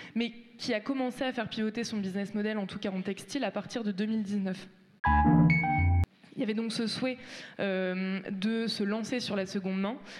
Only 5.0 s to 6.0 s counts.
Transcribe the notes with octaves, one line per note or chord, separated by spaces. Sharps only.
D2 G#5 B5 G#6
D3 E3 A#3 D4
C#7
G5
F2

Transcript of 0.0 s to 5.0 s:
mais qui a commencé à faire pivoter son business model, en tout cas en textile, à partir de 2019.